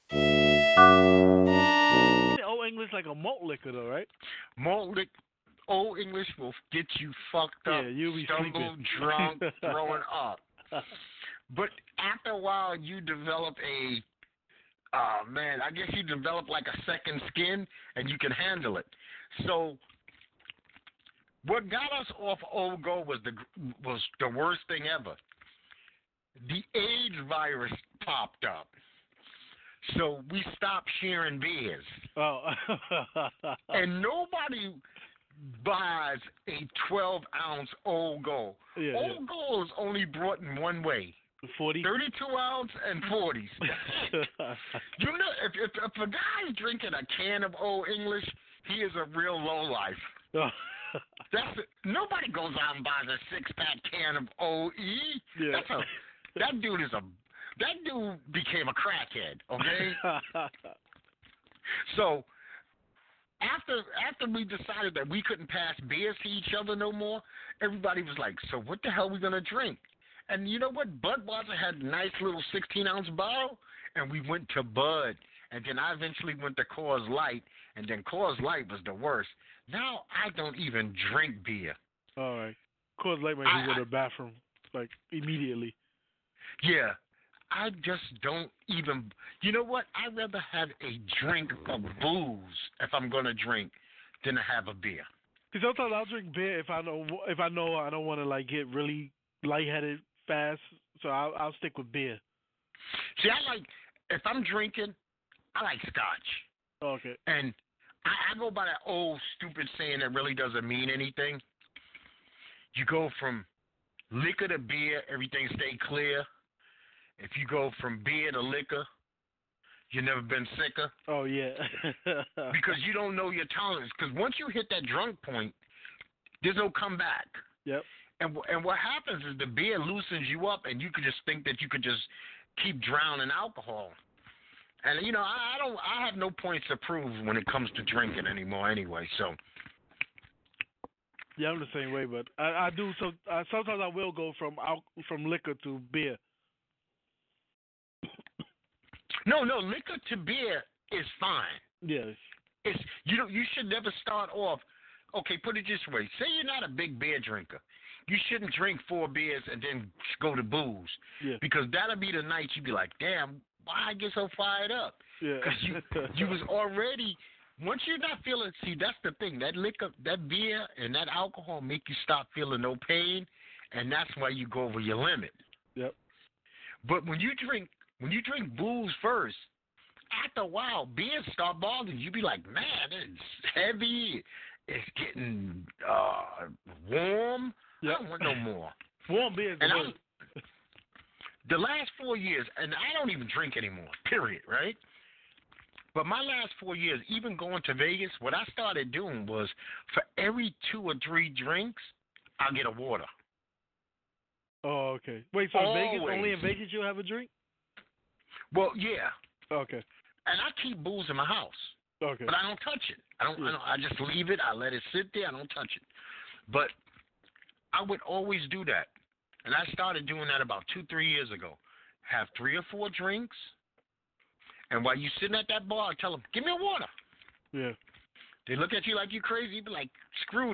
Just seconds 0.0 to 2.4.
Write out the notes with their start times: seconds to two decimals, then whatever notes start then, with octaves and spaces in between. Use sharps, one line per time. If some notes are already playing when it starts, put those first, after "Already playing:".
0.13 D2 E5
0.77 F#2 F#5 D6 F#6
1.49 D4 A#5
1.91 B1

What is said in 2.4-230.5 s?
it Olde English like a malt liquor though, right? Malt lick, Olde English will get you fucked up, Yeah, be stumbled, drunk, throwing up. But after a while, you develop a oh man, I guess you develop like a second skin and you can handle it. So what got us off old go was the was the worst thing ever. The AIDS virus popped up. So we stopped sharing beers. Oh. and nobody buys a 12 ounce old gold. Yeah, old gold is only brought in one way. 40? 32 ounce and 40s. you know, if, if, if a guy's drinking a can of Olde English, he is a real low life. Oh. That's nobody goes out and buys a six pack can of OE. Yeah. That's a, that dude is a that dude became a crackhead. Okay. so after after we decided that we couldn't pass beers to each other no more, everybody was like, "So what the hell are we gonna drink?" And you know what? Budweiser had a nice little 16 ounce bottle, and we went to Bud. And then I eventually went to Coors Light, and then Coors Light was the worst. Now I don't even drink beer. All right. Coors Light might I- go to the bathroom like immediately. Yeah, I just don't even. You know what? I'd rather have a drink of booze if I'm going to drink than to have a beer. Cause sometimes I'll drink beer if I know if I know I don't want to like get really lightheaded fast, so I'll, I'll stick with beer. See, I like if I'm drinking, I like scotch, Okay. and I, I go by that old stupid saying that really doesn't mean anything. You go from liquor to beer, everything stay clear. If you go from beer to liquor, you never been sicker. Oh yeah. because you don't know your tolerance. Because once you hit that drunk point, there's no comeback. yep. And and what happens is the beer loosens you up, and you could just think that you could just keep drowning alcohol. And you know, I, I don't, I have no points to prove when it comes to drinking anymore. Anyway, so Yeah, I'm the same way, but I, I do. So uh, sometimes I will go from from liquor to beer. No, no, liquor to beer is fine. Yes. It's you know you should never start off. Okay, put it this way: say you're not a big beer drinker, you shouldn't drink four beers and then go to booze Yeah. because that'll be the night you'd be like, damn, why I get so fired up? Yeah. Because you you was already once you're not feeling. See, that's the thing. That liquor, that beer, and that alcohol make you stop feeling no pain, and that's why you go over your limit. Yep. But when you drink when you drink booze first, after a while, beer start bothering you. You be like, man, it's heavy. It's getting uh warm. I don't want no more. Warm beer is the And I'm the last four years, and I don't even drink anymore. Period. Right. But my last four years, even going to Vegas, what I started doing was for every two or three drinks, I'll get a water. Oh, okay. Wait, so in Vegas, only in Vegas you have a drink? Well, yeah, Okay. and I keep booze in my house. Okay. but I don't touch it. I don't, I don't. I just leave it. I let it sit there. I don't touch it. But I would always do that, and I started doing that about two, three years ago. Have three or four drinks, and while you sitting at that bar, I tell them, "Give me a water." Yeah. They look at you like you're crazy. You be like, "Screw